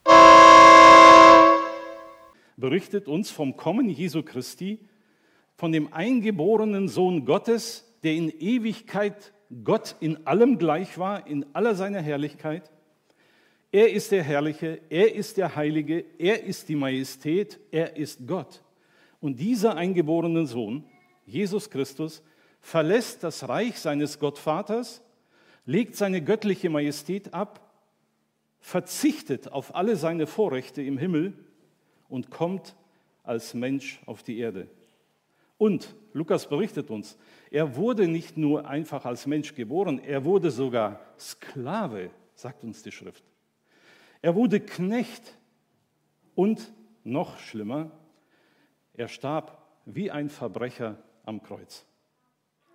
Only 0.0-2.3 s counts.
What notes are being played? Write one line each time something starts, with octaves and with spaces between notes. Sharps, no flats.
E4 C5 C#5